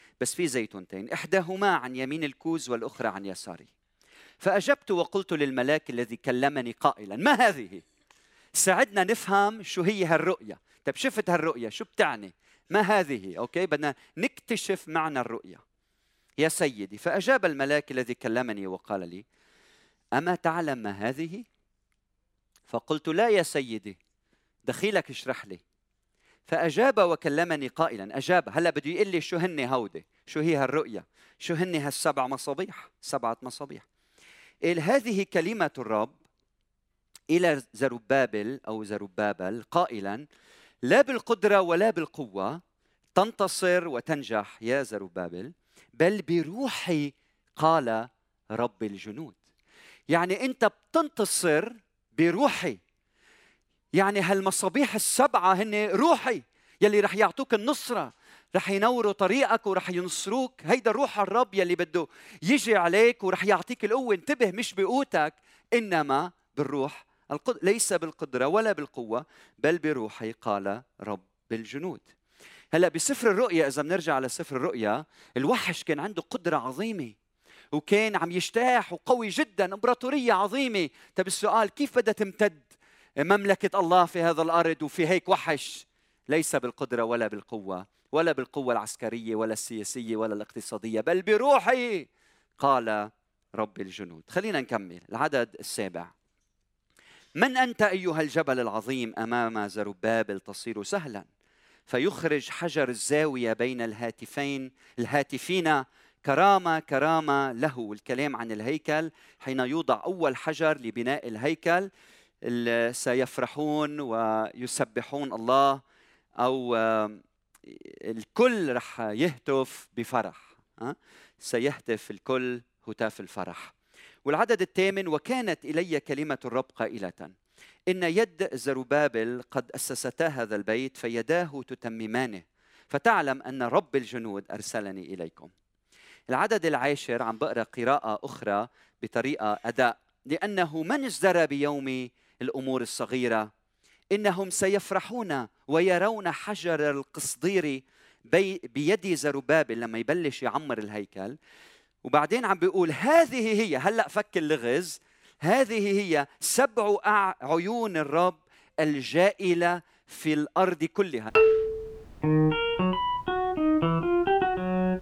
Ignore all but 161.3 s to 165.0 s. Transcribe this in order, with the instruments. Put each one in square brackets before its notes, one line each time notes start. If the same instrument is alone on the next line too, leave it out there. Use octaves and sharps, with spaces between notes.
[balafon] A4
[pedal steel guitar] D#3
A#4
F#3
B5
F#4
D#4
E3
F4
G4
F#4
F#3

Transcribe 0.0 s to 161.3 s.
بس في زيتونتين. إحداهما عن يمين الكوز والأخرى عن يساره فأجبت وقلت للملاك الذي كلمني قائلا ما هذه؟ ساعدنا نفهم شو هي هالرؤية. طيب شفت هالرؤية؟ شو بتعني؟ ما هذه؟ okay بدنا نكتشف معنى الرؤية. يا سيدي. فأجاب الملاك الذي كلمني وقال لي أما تعلم ما هذه؟ فقلت لا يا سيدي. دخيلك اشرح لي. فأجاب وكلمني قائلا أجاب هلا بده يقول لي شو هن هودي؟ شو هي هالرؤية؟ شو هن هالسبع مصابيح؟ سبعة مصابيح. قال هذه كلمة الرب إلى زربابل أو زربابل قائلا لا بالقدرة ولا بالقوة تنتصر وتنجح يا زربابل بل بروحي قال رب الجنود. يعني أنت بتنتصر بروحي يعني هالمصابيح السبعة هن روحي يلي رح يعطوك النصرة. رح ينوروا طريقك ورح ينصروك. هيدا روح الرب يلي بده يجي عليك ورح يعطيك القوة. انتبه مش بقوتك إنما بالروح القد... ليس بالقدرة ولا بالقوة بل بروحي قال رب الجنود. هلأ بسفر الرؤيا إذا بنرجع لسفر الرؤيا الوحش كان عنده قدرة عظيمة وكان عم يجتاح وقوي جدا إمبراطورية عظيمة. طيب السؤال كيف بدها تمتد؟ مملكة الله في هذا الأرض وفي هيك وحش ليس بالقدرة ولا بالقوة ولا بالقوة العسكرية ولا السياسية ولا الاقتصادية بل بروحي قال رب الجنود. خلينا نكمل العدد السابع. من أنت أيها الجبل العظيم أمام زربابل تصير سهلا؟ فيخرج حجر الزاوية بين الهاتفين الهاتفين كرامة كرامة له الكلام عن الهيكل حين يوضع أول حجر لبناء الهيكل. سيفرحون ويسبحون الله أو الكل رح يهتف بفرح سيهتف الكل هتاف الفرح. والعدد الثامن وكانت إلي كلمة الرب قائلة إن يد زربابل قد أسستا هذا البيت فيداه تتممانه فتعلم أن رب الجنود أرسلني إليكم. العدد العاشر عم بقرأ قراءة أخرى بطريقة أداء لأنه من ازدرى بيوم الأمور الصغيرة. إنهم سيفرحون ويرون حجر القصدير بيد زربابل لما يبلش يعمر الهيكل. وبعدين عم بيقول هذه هي هلأ فك اللغز. هذه هي سبع عيون الرب الجائلة في الأرض كلها.